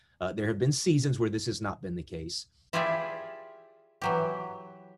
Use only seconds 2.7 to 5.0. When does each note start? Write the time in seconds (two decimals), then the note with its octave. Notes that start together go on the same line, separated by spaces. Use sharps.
2.73 E4 F4 G4 G#4 D5 E5
4.02 E3 F#3 G4